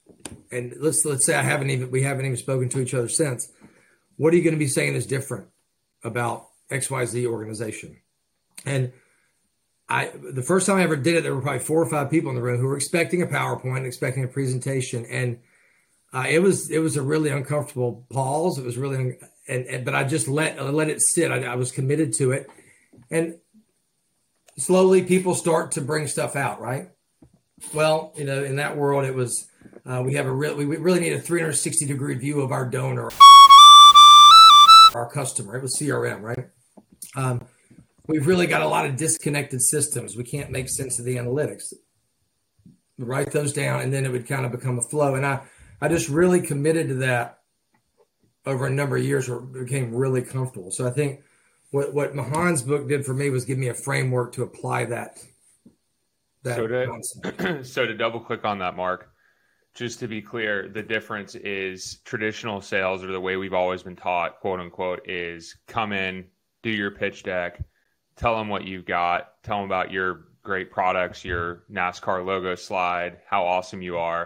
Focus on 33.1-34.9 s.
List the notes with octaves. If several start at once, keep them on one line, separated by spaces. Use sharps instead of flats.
C#6
C#6
D6
D6
E6
D6
E6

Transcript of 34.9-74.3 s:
our customer. It was CRM, right? Um, we've really got a lot of disconnected systems. We can't make sense of the analytics. Write those down, and then it would kind of become a flow. And I, I just really committed to that over a number of years, where became really comfortable. So I think what what Mahan's book did for me was give me a framework to apply that. that so to so to double click on that, Mark. Just to be clear, the difference is traditional sales, or the way we've always been taught, quote unquote, is come in, do your pitch deck, tell them what you've got, tell them about your great products, your NASCAR logo slide, how awesome you are.